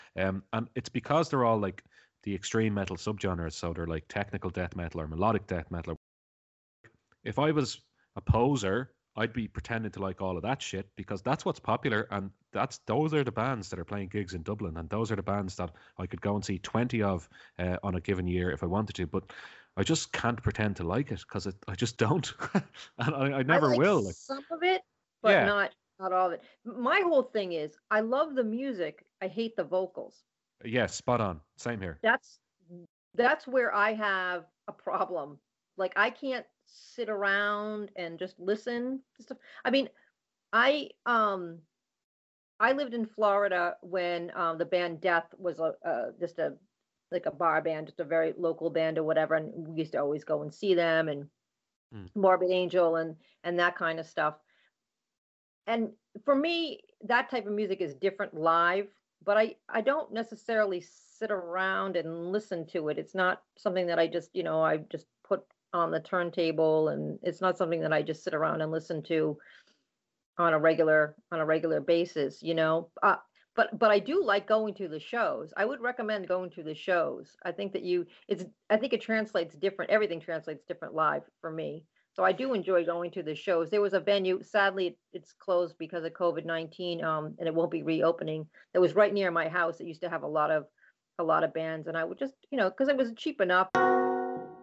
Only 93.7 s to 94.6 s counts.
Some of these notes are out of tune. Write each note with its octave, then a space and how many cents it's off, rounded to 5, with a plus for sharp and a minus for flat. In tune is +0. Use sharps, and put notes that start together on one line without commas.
C4 -35 F#4 +0 A#4 +0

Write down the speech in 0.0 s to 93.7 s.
Um, and it's because they're all like the extreme metal subgenres. So they're like technical death metal or melodic death metal if I was a poser, I'd be pretending to like all of that shit because that's what's popular and that's those are the bands that are playing gigs in Dublin and those are the bands that I could go and see 20 of uh, on a given year if I wanted to but I just can't pretend to like it because I just don't. And I, I never I like will like, some of it but yeah. not not all of it. My whole thing is I love the music I hate the vocals. Yes yeah, spot on. Same here. That's that's where I have a problem. Like I can't sit around and just listen to stuff. I mean, I um I lived in Florida when um, the band Death was a uh, just a like a bar band, just a very local band or whatever, and we used to always go and see them and mm. Morbid Angel and and that kind of stuff. And for me, that type of music is different live, but I I don't necessarily sit around and listen to it. It's not something that I just you know I just put on the turntable and it's not something that I just sit around and listen to on a regular on a regular basis, you know. Uh, but but I do like going to the shows. I would recommend going to the shows. I think that you it's I think it translates different. Everything translates different live for me. So I do enjoy going to the shows. There was a venue, sadly it's closed because of COVID nineteen, um, and it won't be reopening. That was right near my house. It used to have a lot of a lot of bands, and I would just you know because it was cheap enough